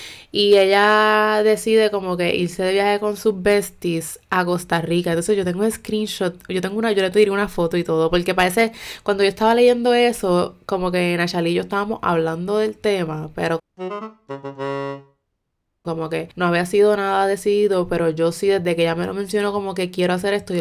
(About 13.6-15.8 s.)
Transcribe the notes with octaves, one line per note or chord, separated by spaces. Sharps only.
F#3
G#3
A3
C#3
C#3
C#3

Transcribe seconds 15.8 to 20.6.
como que no había sido nada decidido. Pero yo sí, desde que ella me lo mencionó, como que quiero hacer esto, yo